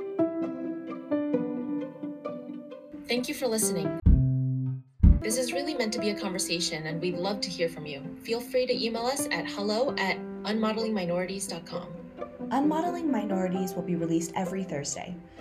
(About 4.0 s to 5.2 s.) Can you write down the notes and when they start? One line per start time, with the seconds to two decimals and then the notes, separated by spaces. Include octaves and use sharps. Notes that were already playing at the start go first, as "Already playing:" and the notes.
4.06 C3
5.03 D3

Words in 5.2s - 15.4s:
This is really meant to be a conversation, and we'd love to hear from you. Feel free to email us at hello at unmodelingminorities.com. Unmodeling Minorities will be released every Thursday.